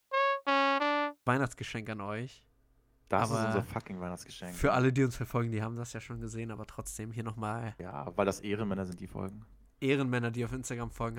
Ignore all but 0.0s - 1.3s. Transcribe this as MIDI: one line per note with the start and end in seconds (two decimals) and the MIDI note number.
0.13 0.35 73
0.47 0.77 61
0.80 1.07 62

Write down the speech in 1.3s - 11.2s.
Weihnachtsgeschenk an euch. Das Aber ist unser fucking Weihnachtsgeschenk. Für alle, die uns verfolgen, die haben das ja schon gesehen, aber trotzdem hier nochmal ja, weil das Ehrenmänner sind, die Folgen. Ehrenmänner, die auf Instagram folgen,